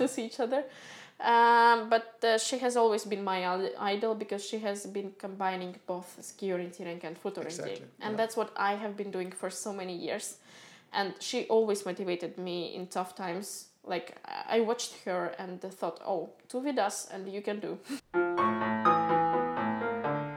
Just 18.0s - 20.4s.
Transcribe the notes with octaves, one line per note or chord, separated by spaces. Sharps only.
F3
A2 C#6
A2
E3 D#6
E3
B3
A2
A#3
D3